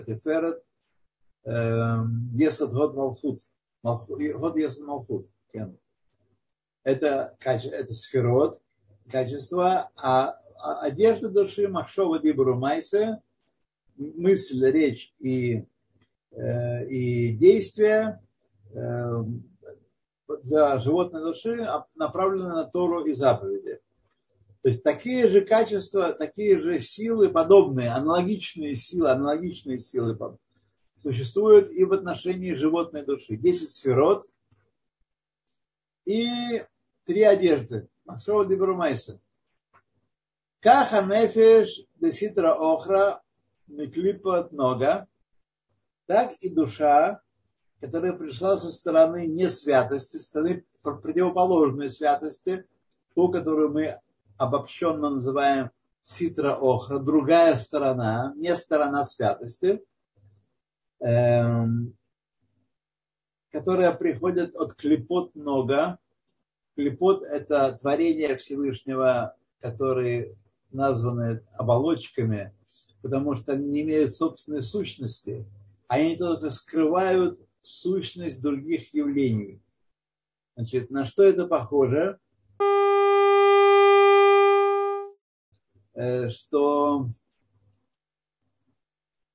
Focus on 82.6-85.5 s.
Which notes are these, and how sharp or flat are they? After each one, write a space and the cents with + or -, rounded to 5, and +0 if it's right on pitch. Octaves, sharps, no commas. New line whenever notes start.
G4 +35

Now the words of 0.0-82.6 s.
Теферет, э, Есад Год Малфут. Год Есад Малфут. Это, это сферот, качество, а, а одежда души Махшова Дибру Майсе, мысль, речь и Э, и действия э, для животной души направлены на Тору и заповеди. То есть такие же качества, такие же силы, подобные, аналогичные силы, аналогичные силы существуют и в отношении животной души. Десять сферот и три одежды. Максова Дебрумайса. Каха нефеш деситра охра миклипа нога так и душа, которая пришла со стороны несвятости, со стороны противоположной святости, ту, которую мы обобщенно называем ситра охра, другая сторона, не сторона святости, которая приходит от клепот нога. Клепот– это творение Всевышнего, которые названы оболочками, потому что они не имеют собственной сущности– они только скрывают сущность других явлений. Значит, на что это похоже?